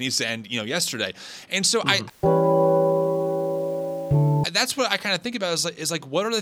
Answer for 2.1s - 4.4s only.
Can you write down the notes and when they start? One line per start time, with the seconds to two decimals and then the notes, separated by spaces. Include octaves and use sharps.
2.23 E3 G3 C#4 E4 B4
4.11 D3 A3 E4 A4